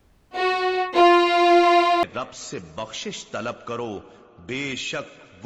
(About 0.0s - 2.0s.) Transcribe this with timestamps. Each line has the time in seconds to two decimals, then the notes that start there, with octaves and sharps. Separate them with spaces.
0.35 F#4
0.95 F4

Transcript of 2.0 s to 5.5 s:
رب سے بخشش طلب کرو بے شک